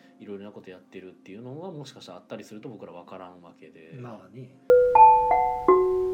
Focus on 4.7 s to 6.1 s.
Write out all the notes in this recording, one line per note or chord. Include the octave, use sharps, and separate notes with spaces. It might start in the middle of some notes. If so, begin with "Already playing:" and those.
Already playing: B4
A5
F#5
F#4